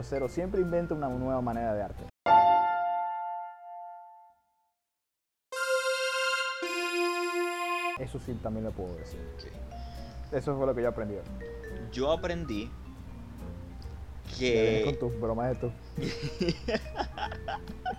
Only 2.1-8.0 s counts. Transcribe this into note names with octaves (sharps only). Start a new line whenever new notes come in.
F5 A5
C5 F6
F4 D#7